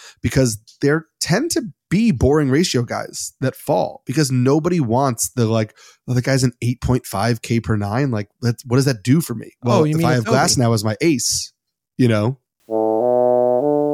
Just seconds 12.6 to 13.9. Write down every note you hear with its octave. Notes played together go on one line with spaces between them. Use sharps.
A2
B2
D3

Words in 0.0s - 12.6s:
because there tend to be boring ratio guys that fall because nobody wants the like well, the guy's an 8.5 k per nine like what does that do for me oh, well oh, if i have Glasnow as my ace you know